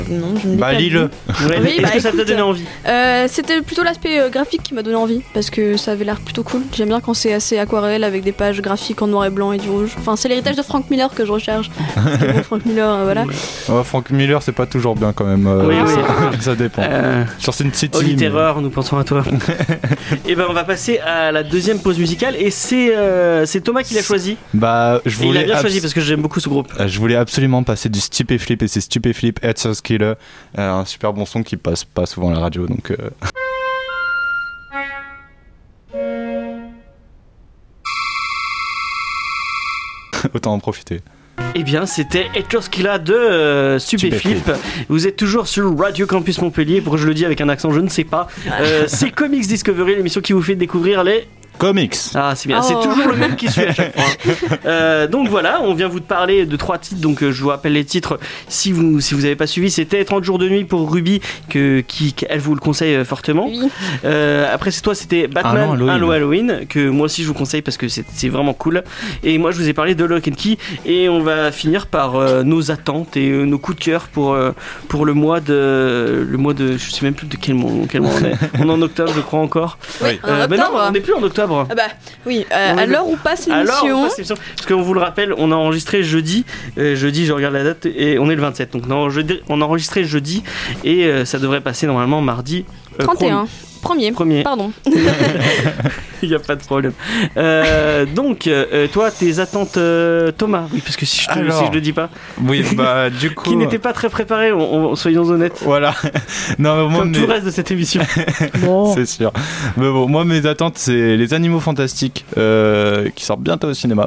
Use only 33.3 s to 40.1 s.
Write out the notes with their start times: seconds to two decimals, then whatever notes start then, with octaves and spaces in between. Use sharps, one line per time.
33.35 C5
33.88 F6
34.71 C#4
35.93 A#3 C#5
37.84 C#6 D6 E6 C7 D7 D#7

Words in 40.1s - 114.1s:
autant en profiter. Eh bien, c'était Etroskilla de euh, Stupéflip. Vous êtes toujours sur Radio Campus Montpellier. Pourquoi je le dis avec un accent, je ne sais pas. Euh, c'est Comics Discovery, l'émission qui vous fait découvrir les Comics. Ah, c'est bien, Oh. c'est toujours le même qui suit à chaque fois. Euh, donc voilà, on vient vous parler de trois titres. Donc euh, je vous rappelle les titres. Si vous si vous avez pas suivi, c'était 30 jours de nuit pour Ruby, que qui elle vous le conseille euh, fortement. Oui. Euh, après c'est toi, c'était Batman Un Halloween. Halloween, que moi aussi je vous conseille parce que c'est c'est vraiment cool. Et moi je vous ai parlé de Lock and Key et on va finir par euh, nos attentes et euh, nos coups de cœur pour euh, pour le mois de le mois de je sais même plus de quel mois, quel mois on est. On est en octobre, je crois encore. Oui, en mais non, on n'est plus en octobre. Octobre. Ah bah oui, euh, à l'heure où passe l'émission. parce qu'on vous le rappelle, on a enregistré jeudi. Euh, jeudi, je regarde la date et on est le 27. Donc, on a enregistré jeudi et euh, ça devrait passer normalement mardi. euh, 31. Premier. Premier. Pardon. Il n'y a pas de problème. Euh, donc, euh, toi, tes attentes, euh, Thomas, oui, parce que si je, te, Alors. si je le dis pas, Oui, bah du coup. qui n'était pas très préparé, on- on- soyons honnêtes, Voilà. non, mais moi, comme tout le reste de cette émission. C'est sûr. Mais bon, moi, mes attentes, c'est les animaux fantastiques euh, qui sortent bientôt au cinéma.